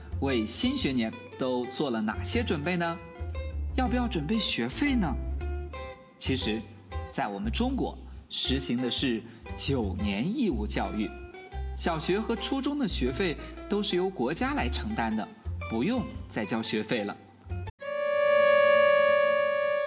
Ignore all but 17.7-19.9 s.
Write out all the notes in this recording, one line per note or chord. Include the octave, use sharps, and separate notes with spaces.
C#5 D5